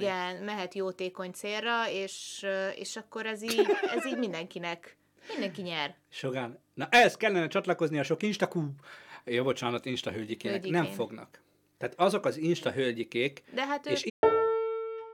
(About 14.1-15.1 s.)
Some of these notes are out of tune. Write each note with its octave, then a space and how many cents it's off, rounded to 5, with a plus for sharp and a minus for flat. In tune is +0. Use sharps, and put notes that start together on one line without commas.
A4 +30